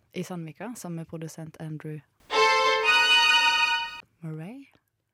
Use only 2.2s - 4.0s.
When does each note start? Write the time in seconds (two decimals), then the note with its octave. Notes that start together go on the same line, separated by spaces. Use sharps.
2.31 A4 C5 C6
2.85 A#5 D#6 F#6